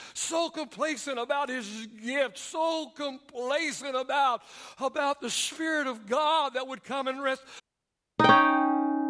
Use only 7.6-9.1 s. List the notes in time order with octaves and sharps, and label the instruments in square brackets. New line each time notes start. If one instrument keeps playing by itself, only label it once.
[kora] D#4
G5
C#4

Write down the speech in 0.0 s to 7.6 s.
so complacent about his gift, so complacent about, about the Spirit of God that would come and rest,